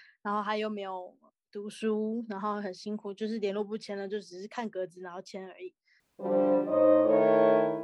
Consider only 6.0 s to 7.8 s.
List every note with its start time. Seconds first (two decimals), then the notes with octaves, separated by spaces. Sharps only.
6.20 D3 F3 G3 D4 F#4 C5
6.67 A2 D#4 C5 C#5 D#5
7.05 D#3 A3 E4 A4 C#5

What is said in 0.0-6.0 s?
然后他又没有读书，然后很辛苦，就是联络不签了，就只是看格子然后签而已